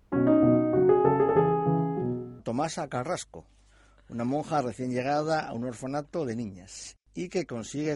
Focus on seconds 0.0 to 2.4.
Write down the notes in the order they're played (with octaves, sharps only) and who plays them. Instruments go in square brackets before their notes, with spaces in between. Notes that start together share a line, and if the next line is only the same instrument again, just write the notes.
[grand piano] B2 F#3 C#4
D#4
B2 F#3
C#3 F#3 F#4
G#4
C#3 F#3 A4
G#4
A4
C#3 E3 G#4
C#3 E3
B2 F#3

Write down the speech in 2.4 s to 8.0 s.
Tomasa Carrasco, una monja recién llegada a un orfanato de niñas y que consigue